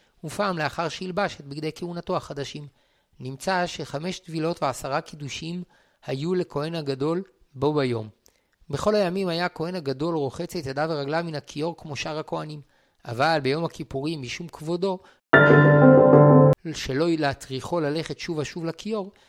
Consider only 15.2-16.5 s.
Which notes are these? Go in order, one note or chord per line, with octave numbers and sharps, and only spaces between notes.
D3 F6 A6
D3
D3
C4
D3
D3
C4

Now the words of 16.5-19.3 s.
שלא להטריחו ללכת שוב ושוב לכיור,